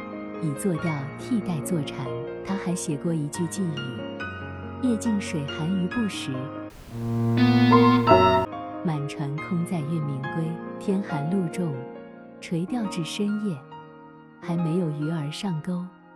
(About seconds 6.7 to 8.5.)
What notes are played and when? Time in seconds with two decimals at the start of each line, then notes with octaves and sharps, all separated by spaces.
6.92 A#2
7.38 B3
7.71 A#4 C6
8.07 F#2 E5 A#5 E6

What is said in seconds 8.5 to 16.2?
满船空载月明归。天寒路重，垂钓至深夜，还没有鱼儿上钩，